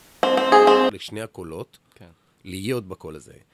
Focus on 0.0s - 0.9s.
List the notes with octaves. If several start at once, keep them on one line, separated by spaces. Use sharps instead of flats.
C4
C4
G#4
C4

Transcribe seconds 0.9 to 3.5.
לשני הקולות כן. להיות בקול הזה,